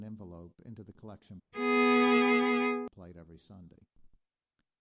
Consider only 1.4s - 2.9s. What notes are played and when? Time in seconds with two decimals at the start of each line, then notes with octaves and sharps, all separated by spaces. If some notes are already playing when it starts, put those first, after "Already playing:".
1.57 B3 G#4